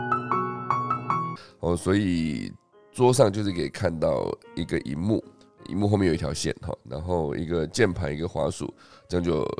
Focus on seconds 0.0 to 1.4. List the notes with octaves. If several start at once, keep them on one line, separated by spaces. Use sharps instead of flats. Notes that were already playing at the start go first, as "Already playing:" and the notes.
Already playing: B2 F#3 G#5 F#6
E6
F#3 C#6
B2 C#6
E6
E3 C#6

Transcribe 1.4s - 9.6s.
哦，所以。桌上就是可以看到一个荧幕，荧幕后面有一条线哈，然后一个键盘，一个滑鼠，这样就